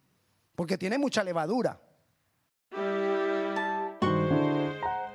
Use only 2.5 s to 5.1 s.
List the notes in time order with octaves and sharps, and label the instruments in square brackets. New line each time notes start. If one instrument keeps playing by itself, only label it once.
[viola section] G3 E4 G4
[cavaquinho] A5
[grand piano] G2 D#3 [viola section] G#3 C5 [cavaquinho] F#4 C6 C#6
[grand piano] D3 D4 E4
F#5 A#5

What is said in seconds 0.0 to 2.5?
porque tiene mucha levadura.